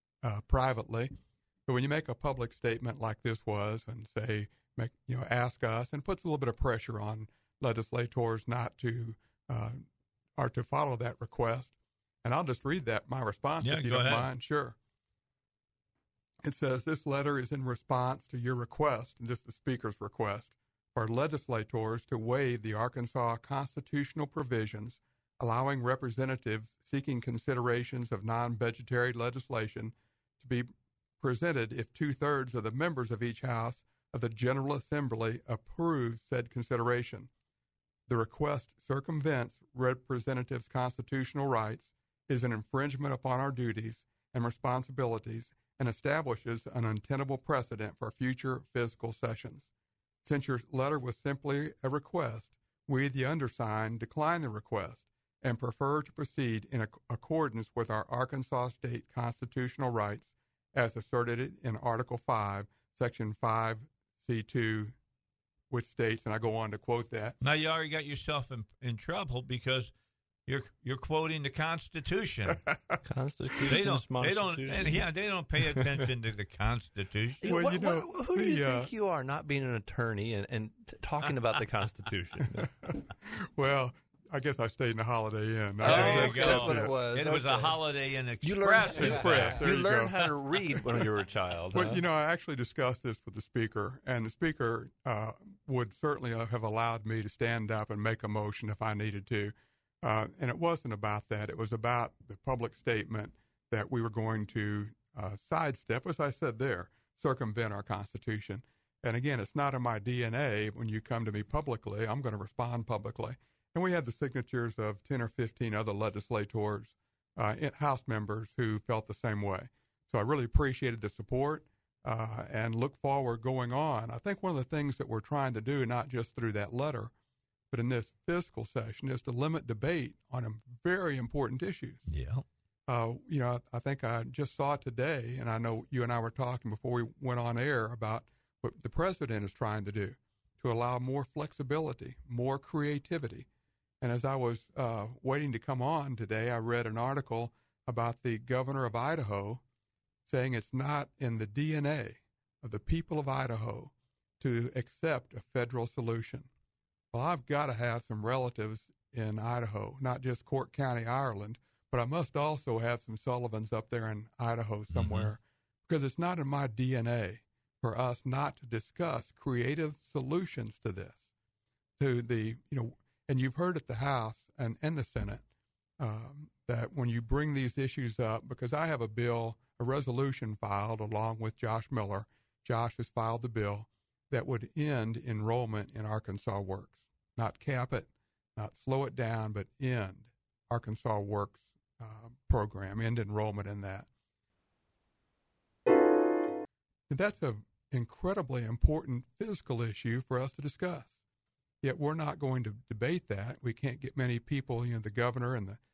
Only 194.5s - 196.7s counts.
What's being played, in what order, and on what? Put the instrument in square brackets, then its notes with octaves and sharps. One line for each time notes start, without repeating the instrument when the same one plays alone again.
[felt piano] C#4 D#4 F4 F#4 A4 B4